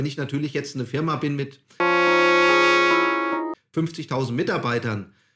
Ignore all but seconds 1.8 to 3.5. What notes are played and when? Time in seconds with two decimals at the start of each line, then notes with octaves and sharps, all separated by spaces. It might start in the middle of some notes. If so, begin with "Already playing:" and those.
Already playing: F3 C#4
2.07 D#4
2.49 G#4
2.90 E4
3.32 D#4